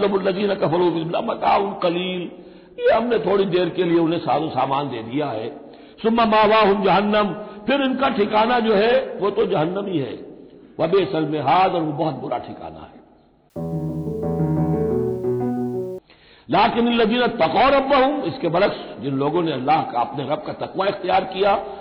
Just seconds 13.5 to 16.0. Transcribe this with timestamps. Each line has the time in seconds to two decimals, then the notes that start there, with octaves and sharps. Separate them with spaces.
13.56 E2
13.72 D#3
13.89 E2
14.06 A3
14.23 E2
14.39 D#3
14.56 E2
14.73 A3
14.90 B2
15.07 F#3
15.24 B2
15.40 B3
15.57 B2
15.74 F#3